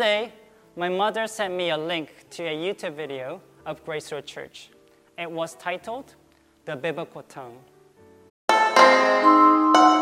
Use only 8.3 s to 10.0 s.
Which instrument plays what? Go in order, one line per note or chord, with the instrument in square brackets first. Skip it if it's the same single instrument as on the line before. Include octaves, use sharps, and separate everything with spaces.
[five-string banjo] A4
[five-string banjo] G#3 C4 [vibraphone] C5
[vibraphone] D#4 C6 E6
[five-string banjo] F#5